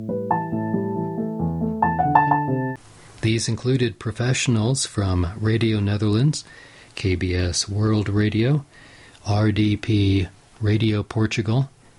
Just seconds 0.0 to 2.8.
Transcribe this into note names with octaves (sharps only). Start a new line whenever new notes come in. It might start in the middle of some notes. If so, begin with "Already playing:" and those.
Already playing: A2
G3 B4
E3 A5
A2
G3
E3
A3
E2
A3
E2 A5
F#5
D3
A5
D3 A5
C3